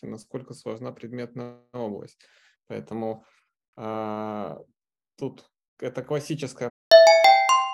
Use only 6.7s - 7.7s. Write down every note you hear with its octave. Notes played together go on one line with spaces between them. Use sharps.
E5
G#5
G5
C6